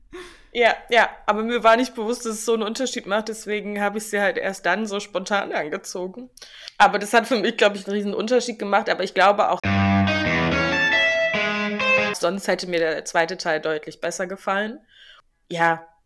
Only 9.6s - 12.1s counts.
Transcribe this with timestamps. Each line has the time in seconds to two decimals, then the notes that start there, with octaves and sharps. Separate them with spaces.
9.65 G2
10.08 D#4
10.26 E2
10.53 C#4
10.72 A5
10.93 E5
11.35 G#3
11.81 C5
11.98 G#3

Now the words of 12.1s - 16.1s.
sonst hätte mir der zweite Teil deutlich besser gefallen. Ja,